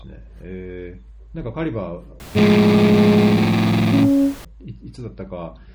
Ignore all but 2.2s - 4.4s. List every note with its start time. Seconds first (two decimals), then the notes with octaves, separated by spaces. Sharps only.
2.36 A2 F3 G#3
3.92 C#4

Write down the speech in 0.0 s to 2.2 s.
ねえーなんかカリバ